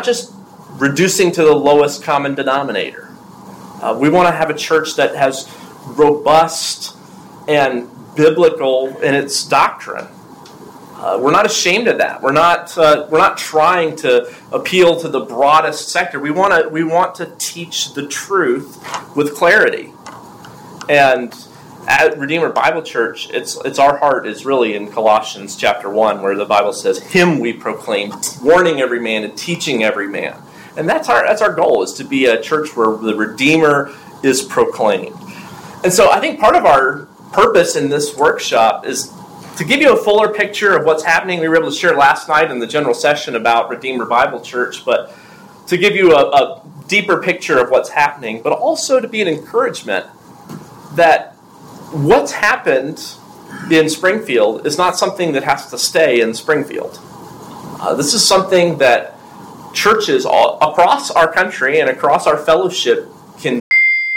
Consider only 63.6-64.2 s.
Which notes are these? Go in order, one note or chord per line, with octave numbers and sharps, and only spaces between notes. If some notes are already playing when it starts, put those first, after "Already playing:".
C7